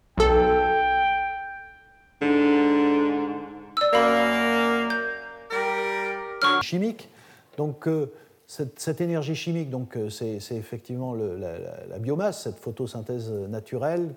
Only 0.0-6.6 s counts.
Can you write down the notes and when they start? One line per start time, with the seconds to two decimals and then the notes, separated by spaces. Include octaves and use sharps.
0.17 B1 A4 G5
2.22 G#2 D3
3.77 D5 E6
3.94 F#2 A#3 F5 B5
4.90 G6
5.51 G3 G4 A#4
6.42 D3 F#3 C#6 F6